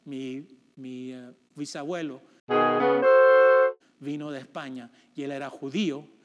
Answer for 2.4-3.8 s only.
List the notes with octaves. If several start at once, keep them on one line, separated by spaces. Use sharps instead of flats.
B2 D#3 G#4
C#3 B3
F#4 A4 C5